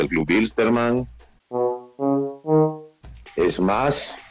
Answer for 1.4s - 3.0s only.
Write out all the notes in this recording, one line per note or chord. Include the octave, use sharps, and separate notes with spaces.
B2
C#3
D#3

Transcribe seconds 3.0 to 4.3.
Es más,